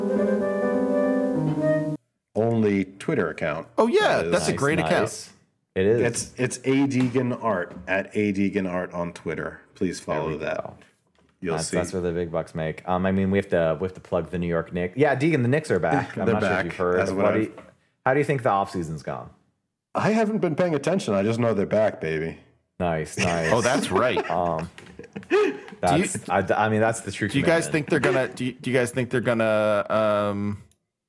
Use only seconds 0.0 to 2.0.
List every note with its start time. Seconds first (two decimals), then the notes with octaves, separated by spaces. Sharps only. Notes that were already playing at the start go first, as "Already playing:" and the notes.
Already playing: G3 G#3 B3
0.08 C5
0.16 G#3 D5
0.26 C5
0.40 G#3 D5
0.62 B3
0.72 C4
0.88 D5
1.04 C4
1.35 D#3
1.47 D3
1.57 D#3 D#5